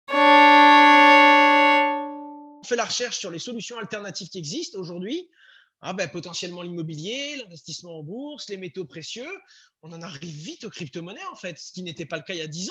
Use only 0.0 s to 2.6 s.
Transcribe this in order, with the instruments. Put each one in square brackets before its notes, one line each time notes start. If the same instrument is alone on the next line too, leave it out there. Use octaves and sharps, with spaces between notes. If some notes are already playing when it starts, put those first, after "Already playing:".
[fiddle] D4 C#5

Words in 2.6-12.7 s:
fait la recherche sur les solutions alternatives qui existent aujourd'hui, ah ben, potentiellement l'immobilier, l'investissement en bourse, les métaux précieux, on en arrive vite aux crypto-monnaies, en fait, ce qui n'était pas le cas il y a 10